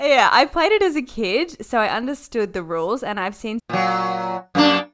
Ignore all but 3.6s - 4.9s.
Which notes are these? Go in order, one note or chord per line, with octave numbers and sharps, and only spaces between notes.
A#2 F#3
F#2 A#3 D4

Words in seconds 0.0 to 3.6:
yeah, I played it as a kid, so I understood the rules, and I've seen